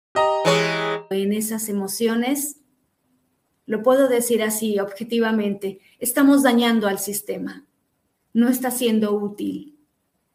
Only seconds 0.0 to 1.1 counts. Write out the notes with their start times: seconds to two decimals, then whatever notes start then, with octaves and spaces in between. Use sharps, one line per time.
0.15 G4 D#5 A#5
0.45 E3 G#3 C#5